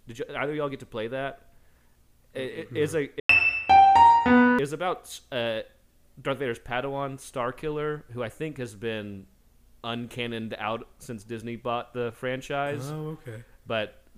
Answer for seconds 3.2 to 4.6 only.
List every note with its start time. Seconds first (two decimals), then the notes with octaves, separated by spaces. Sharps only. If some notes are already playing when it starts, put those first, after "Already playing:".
3.29 E7
3.69 G5
3.95 A#5
4.26 B3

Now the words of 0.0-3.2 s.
Did you, either of y'all get to play that? It, it is a